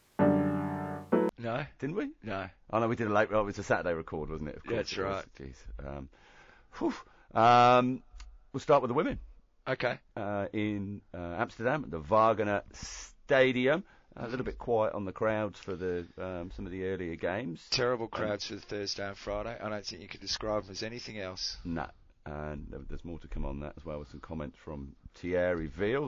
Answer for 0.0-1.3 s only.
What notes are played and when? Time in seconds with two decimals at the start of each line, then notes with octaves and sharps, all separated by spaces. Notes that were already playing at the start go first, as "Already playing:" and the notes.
0.19 F#2 D3 G3 D4
1.12 F#3 A3 E4 B4